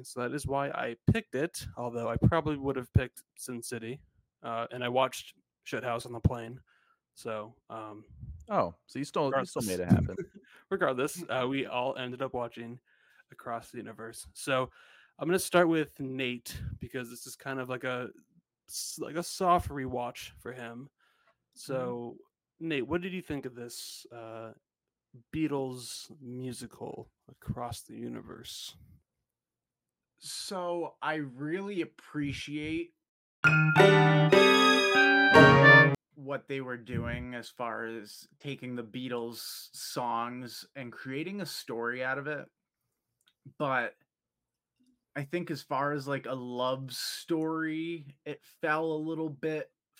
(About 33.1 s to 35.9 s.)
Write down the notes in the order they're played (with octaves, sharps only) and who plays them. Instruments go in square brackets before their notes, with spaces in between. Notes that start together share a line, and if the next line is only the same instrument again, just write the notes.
[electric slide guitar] D#3 [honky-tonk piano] F6 D#7
[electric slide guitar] D#3 D4 [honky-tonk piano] G3 F#5 A5
[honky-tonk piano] G3 [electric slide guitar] C4 A4 [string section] D#6 G#6
[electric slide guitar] C#4 [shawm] G5
[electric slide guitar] F2 A#2 [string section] C#3 [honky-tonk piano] D#4 A#4 C#5
[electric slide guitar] D#3 [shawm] D5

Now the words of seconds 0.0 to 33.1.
So that is why I picked it. Although I probably would have picked Sin City, uh, and I watched Shithouse on the plane. So um, Oh, so you still you still made it happen. regardless, uh, we all ended up watching Across the Universe. So I'm going to start with Nate because this is kind of like a like a soft rewatch for him. So Nate, what did you think of this uh, Beatles musical Across the Universe? So I really appreciate